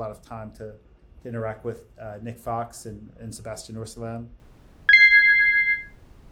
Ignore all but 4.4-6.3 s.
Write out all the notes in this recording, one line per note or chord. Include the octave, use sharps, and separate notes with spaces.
G#6 C7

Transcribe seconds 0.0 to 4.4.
lot of time to, to interact with uh, Nick Fox and, and Sebastian Ourselin.